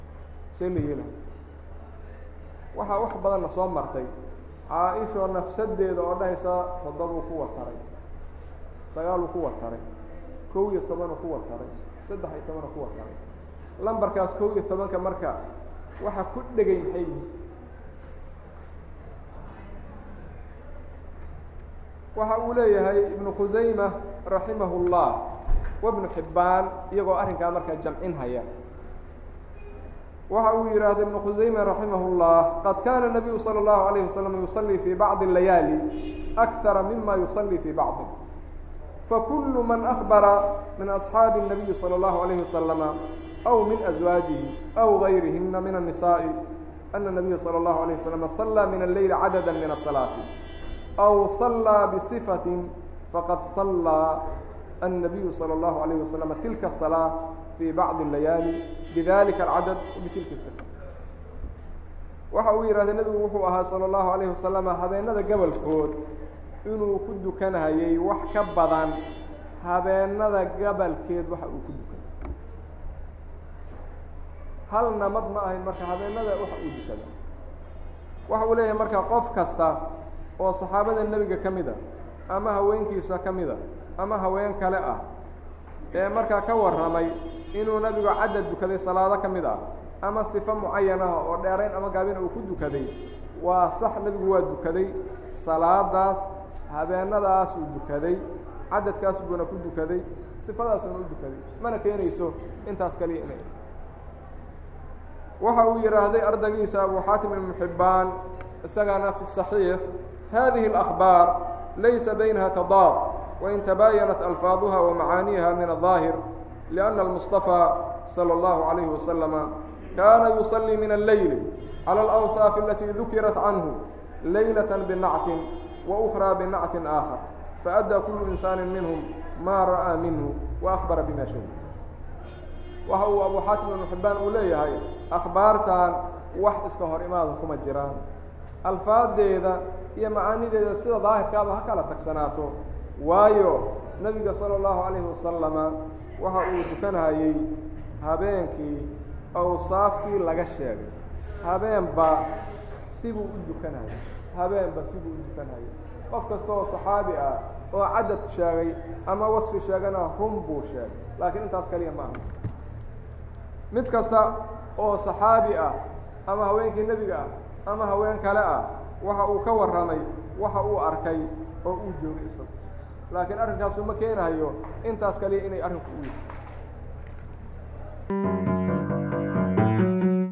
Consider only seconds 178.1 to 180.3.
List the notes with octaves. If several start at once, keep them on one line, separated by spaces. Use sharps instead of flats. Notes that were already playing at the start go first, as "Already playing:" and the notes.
Already playing: G3
F#2
F#2
G1
G1
G1
F#2
A2
F#3
F#3